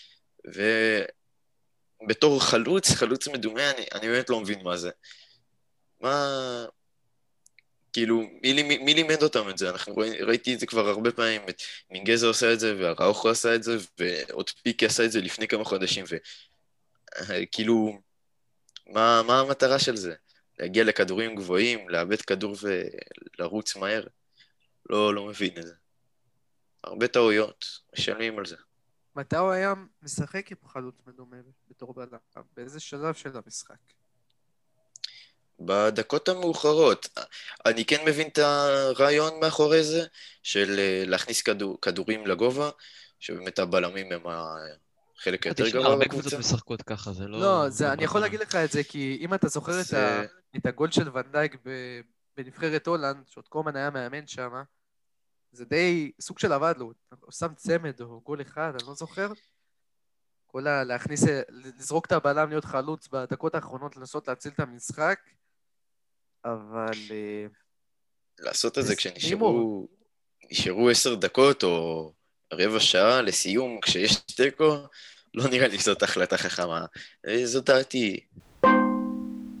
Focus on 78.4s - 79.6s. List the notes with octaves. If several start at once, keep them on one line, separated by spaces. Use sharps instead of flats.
G#3 B3 D#4 C5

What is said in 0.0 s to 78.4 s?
ובתור חלוץ, חלוץ מדומה, אני, אני באמת לא מבין מה זה. מה... כאילו, מי, מי, מי לימד אותם את זה? אנחנו ראי, ראיתי את זה כבר הרבה פעמים, את מינגזה עושה את זה, והראוכו עשה את זה, ועוד פיקי עשה את זה לפני כמה חודשים, וכאילו, מה, מה המטרה של זה? להגיע לכדורים גבוהים, לאבד כדור ולרוץ מהר? לא, לא מבין את זה. הרבה טעויות, משלמים על זה. מתי הוא היה משחק עם חלוץ מדומה בתור בלם? באיזה שלב של המשחק? בדקות המאוחרות. אני כן מבין את הרעיון מאחורי זה, של אה, להכניס כדור, כדורים לגובה, שבאמת הבלמים הם החלק היותר גבוה בקבוצה. הרבה קבוצות משחקות ככה, זה לא... לא, זה, אני יכול להגיד לך את זה, כי אם אתה זוכר זה... את, ה, את הגול של ונדייק בנבחרת הולנד, שעוד קומן היה מאמן שם, זה די סוג של עבד לו, הוא שם צמד או גול אחד, אני לא זוכר. כל ה... להכניס, לזרוק את הבלם להיות חלוץ בדקות האחרונות, לנסות להציל את המשחק, אבל... אה, לעשות את זה כשנשארו נשארו עשר דקות או רבע שעה לסיום, כשיש תיקו, לא נראה לי שזאת החלטה חכמה. אה, זו דעתי.